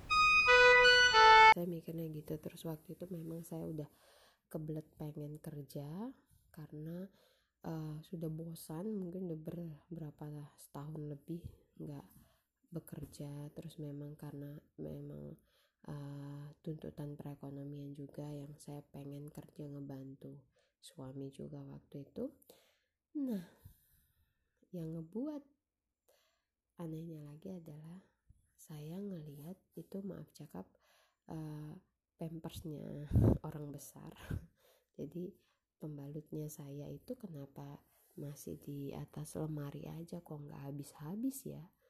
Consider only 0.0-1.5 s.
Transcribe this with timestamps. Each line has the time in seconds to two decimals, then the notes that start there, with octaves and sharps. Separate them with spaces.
0.10 D#6
0.47 B4
0.84 F#6
1.13 A4